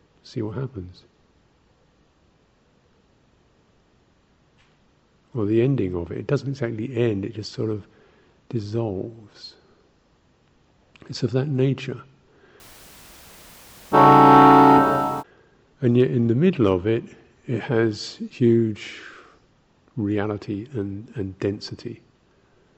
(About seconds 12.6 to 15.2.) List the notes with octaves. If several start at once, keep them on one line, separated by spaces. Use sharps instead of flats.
C#3 G3 C#4 D#4 F#4 A4